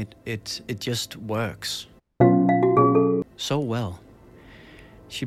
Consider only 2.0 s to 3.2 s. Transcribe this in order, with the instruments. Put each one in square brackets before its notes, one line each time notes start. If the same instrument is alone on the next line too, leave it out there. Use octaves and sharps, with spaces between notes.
[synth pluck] B2 F#3 C#4 F4 [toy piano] F5
[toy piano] F5
F#4
[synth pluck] B2 F#3 C#4 F4 [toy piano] G#4
[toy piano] A4